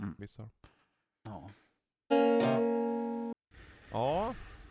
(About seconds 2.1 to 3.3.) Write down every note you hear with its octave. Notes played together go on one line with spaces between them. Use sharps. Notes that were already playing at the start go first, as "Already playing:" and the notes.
Already playing: A#3 C#4
C3 D#3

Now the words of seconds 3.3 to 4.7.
Ja,